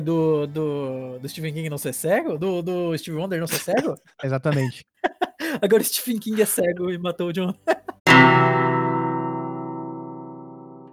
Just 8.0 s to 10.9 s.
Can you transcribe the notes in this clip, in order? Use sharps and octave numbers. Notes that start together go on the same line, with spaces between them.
C3 E3 F#3